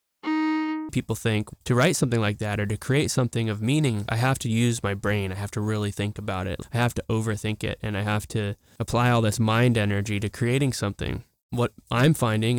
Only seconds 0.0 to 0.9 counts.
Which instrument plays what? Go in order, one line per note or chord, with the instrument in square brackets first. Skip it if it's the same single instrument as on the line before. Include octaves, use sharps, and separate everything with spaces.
[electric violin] D#4